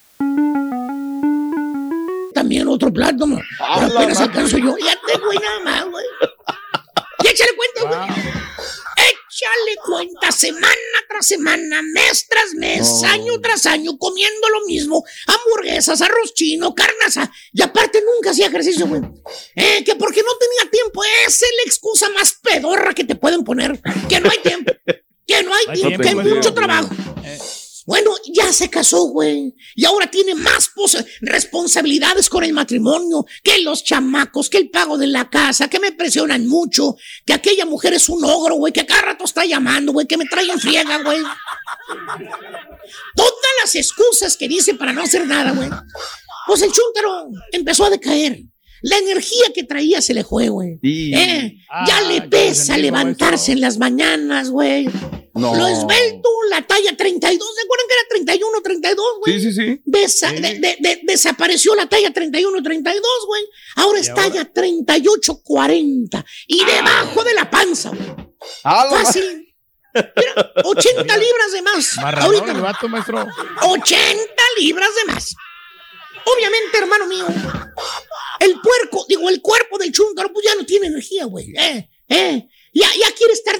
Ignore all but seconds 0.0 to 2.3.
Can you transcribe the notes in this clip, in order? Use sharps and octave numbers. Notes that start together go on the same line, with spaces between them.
C#4
D4
C#4
B3
C#4
D4
E4
D4
C#4
E4
F#4